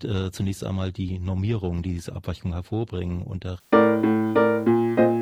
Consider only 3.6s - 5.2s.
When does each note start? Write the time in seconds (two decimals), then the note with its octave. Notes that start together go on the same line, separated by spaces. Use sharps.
3.72 A2 A#4 D5
4.03 A2
4.35 A2 A#4 D5
4.66 A#2
4.97 A#2 C5 D#5